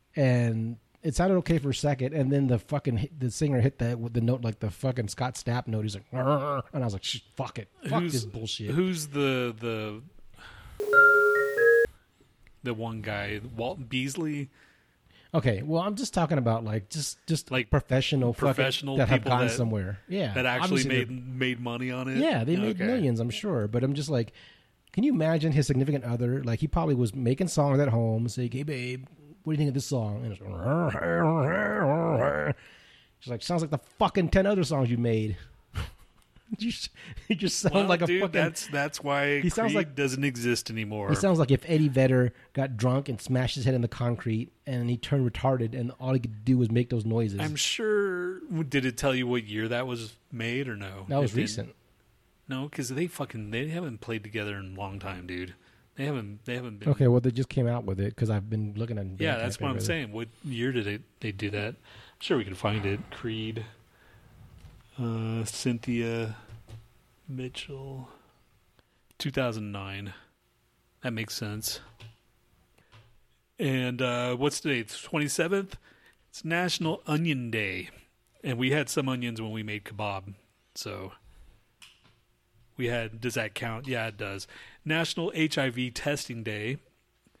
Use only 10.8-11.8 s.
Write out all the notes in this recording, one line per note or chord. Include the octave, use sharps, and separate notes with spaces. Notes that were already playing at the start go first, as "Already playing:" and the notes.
Already playing: G#4
C#5 F6
G#4
C#5 A#6
A#4 G#6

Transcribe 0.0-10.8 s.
and it sounded okay for a second, and then the fucking hit, the singer hit that with the note like the fucking Scott Stapp note. He's like, and I was like, "Shh, fuck it, fuck Who's- this bullshit. Who's the the